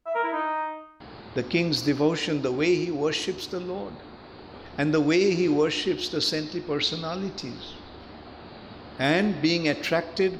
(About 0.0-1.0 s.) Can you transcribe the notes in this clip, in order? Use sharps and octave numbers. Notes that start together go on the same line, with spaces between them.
E5
A#4
E4
D#4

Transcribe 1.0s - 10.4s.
the king's devotion, the way he worships the Lord and the way he worships the saintly personalities. And being attracted